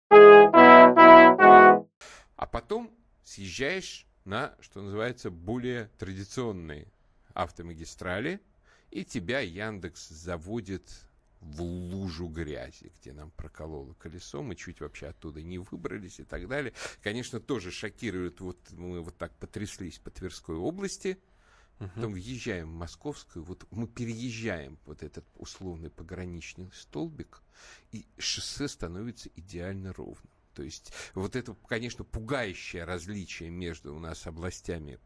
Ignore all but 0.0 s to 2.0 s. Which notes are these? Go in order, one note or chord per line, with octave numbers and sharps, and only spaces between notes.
G#2 E3 G#3 G#4
B2 F#3 B3 E4
B2 F#3 B3 E4
G#2 E3 G#3 B3 F#4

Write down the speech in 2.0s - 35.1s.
А потом съезжаешь на, что называется, более традиционные автомагистрали, и тебя Яндекс заводит в лужу грязи, где нам прокололо колесо, мы чуть вообще оттуда не выбрались и так далее. Конечно, тоже шокирует, вот мы вот так потряслись по Тверской области, uh потом въезжаем в Московскую, вот мы переезжаем вот этот условный пограничный столбик, и шоссе становится идеально ровным. То есть вот это, конечно, пугающее различие между у нас областями